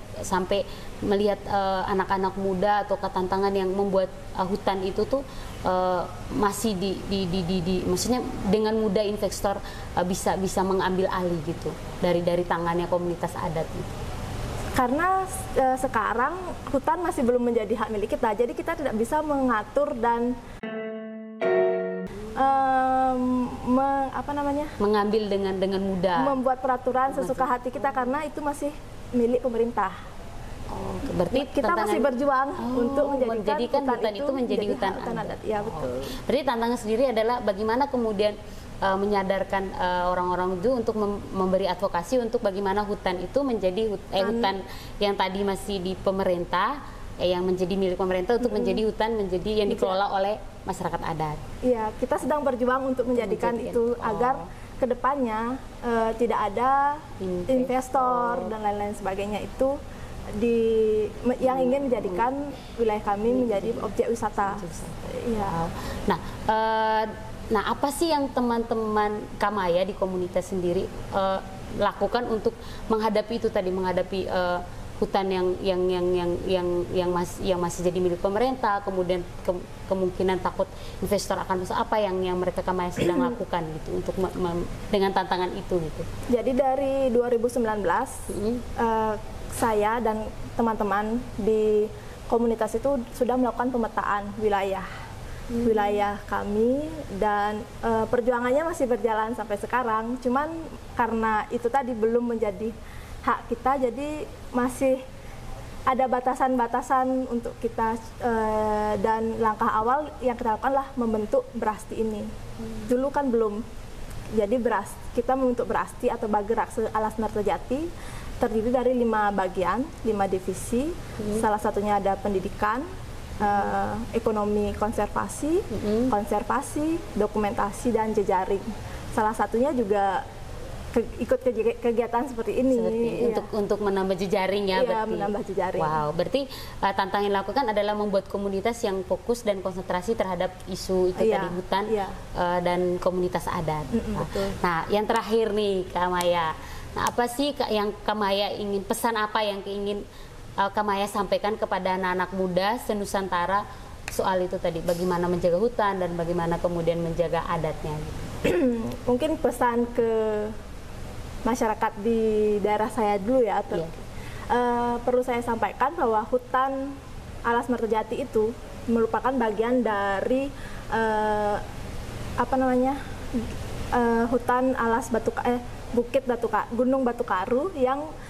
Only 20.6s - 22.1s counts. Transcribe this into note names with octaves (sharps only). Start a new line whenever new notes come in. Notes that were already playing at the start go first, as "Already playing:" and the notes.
A3
F#3 F#4 A#4 E5